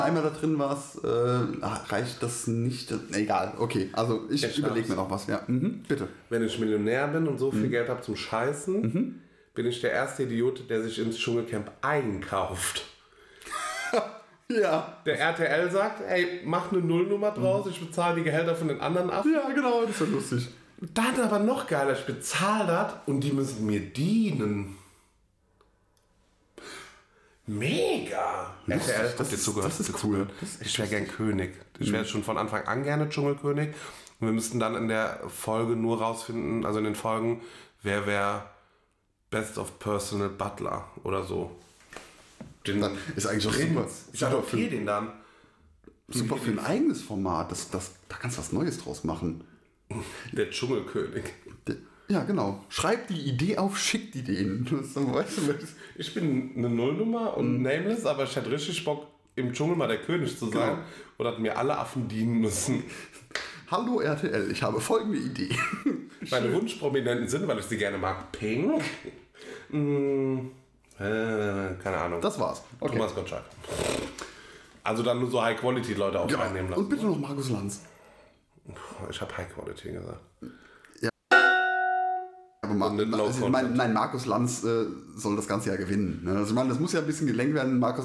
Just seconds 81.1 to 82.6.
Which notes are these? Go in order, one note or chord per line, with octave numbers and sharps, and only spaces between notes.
F#4 F5 F#5